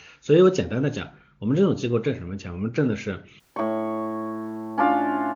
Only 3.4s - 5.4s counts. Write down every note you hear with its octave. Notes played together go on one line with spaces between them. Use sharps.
A2 C#6
C#4 D4 F4 F5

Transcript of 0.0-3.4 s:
所以我简单的讲，我们这种机构挣什么钱？我们挣的是